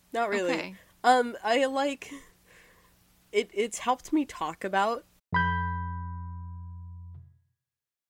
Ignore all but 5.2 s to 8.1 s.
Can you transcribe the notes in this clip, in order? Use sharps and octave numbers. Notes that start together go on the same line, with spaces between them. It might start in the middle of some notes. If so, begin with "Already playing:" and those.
F2 B5 G6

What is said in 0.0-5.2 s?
Not really. Okay. Um, I like it it's helped me talk about